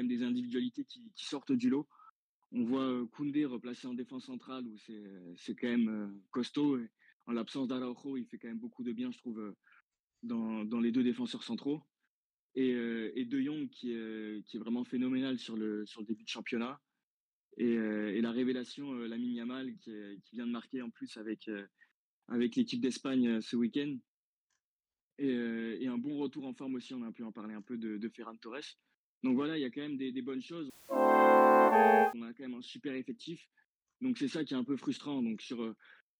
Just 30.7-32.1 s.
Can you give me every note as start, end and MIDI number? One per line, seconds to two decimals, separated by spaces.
30.92 31.66 57
30.92 31.66 60
30.92 31.66 62
30.92 31.66 64
30.92 31.66 66
30.92 31.66 72
31.70 32.03 57
31.70 32.03 58
31.70 32.03 68
31.70 32.03 73
31.70 32.03 79
31.70 32.03 81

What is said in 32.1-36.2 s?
On a quand même un super effectif. Donc c'est ça qui est un peu frustrant. Donc sur euh,